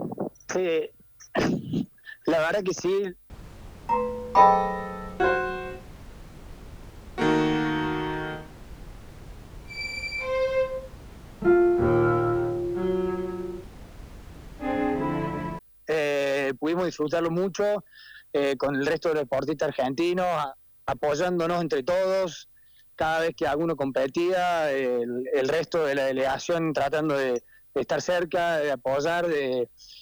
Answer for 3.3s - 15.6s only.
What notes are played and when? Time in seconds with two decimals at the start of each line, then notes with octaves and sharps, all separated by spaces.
3.89 A3 B4 A#5 C6
4.35 F#3 G#4 A4 C5 D#5 G5 B5 D6
5.20 F#4 C5 F6 G#6
7.18 D#3 A3 A#3 F#4
9.70 D7
10.23 C5
11.41 A3 F4
11.76 D#2 A#2
12.75 F#3
14.60 C4 D4 G#4
14.92 D3 F3 A3 E4